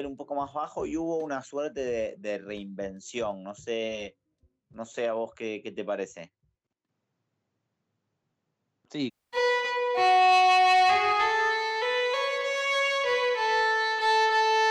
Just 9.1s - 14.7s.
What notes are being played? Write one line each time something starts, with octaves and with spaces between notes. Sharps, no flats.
B4
F#4
G#4
A4
B4
C#5
C#5
B4
A4
A4
A4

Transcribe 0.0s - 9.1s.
un poco más bajo y hubo una suerte de, reinvención. No sé, no sé a vos qué, te parece. Sí,